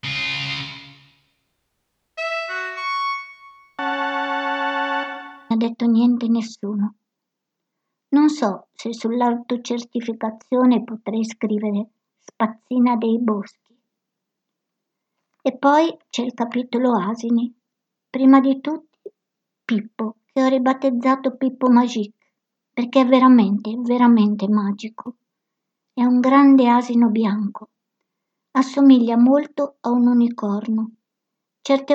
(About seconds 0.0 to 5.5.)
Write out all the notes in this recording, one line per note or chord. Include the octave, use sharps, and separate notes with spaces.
C#3 F4
E5
F#4
C#6
C#4 F#5 A5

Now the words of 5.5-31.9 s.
ha detto niente nessuno. Non so se sull'autocertificazione potrei scrivere spazzina dei boschi. E poi c'è il capitolo asini. Prima di tutti Pippo, che ho ribattezzato Pippo Magic, perché è veramente, veramente magico. È un grande asino bianco. Assomiglia molto a un unicorno. Certe